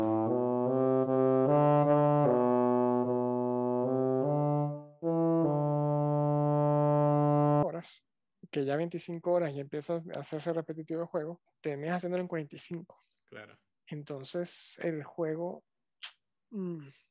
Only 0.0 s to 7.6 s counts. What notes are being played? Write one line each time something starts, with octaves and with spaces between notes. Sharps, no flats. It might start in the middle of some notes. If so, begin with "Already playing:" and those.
Already playing: A2
B2
C3
C3
D3
D3
B2
B2
C3
D3
E3
D3